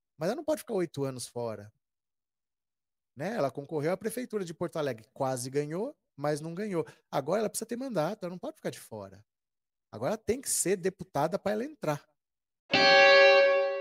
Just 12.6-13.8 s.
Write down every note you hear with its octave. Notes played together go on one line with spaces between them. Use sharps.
G4 C#5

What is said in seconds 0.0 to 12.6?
mas ela não pode ficar oito anos fora. Né? Ela concorreu à prefeitura de Porto Alegre, quase ganhou, mas não ganhou. Agora ela precisa ter mandato, ela não pode ficar de fora. Agora ela tem que ser deputada para ela entrar.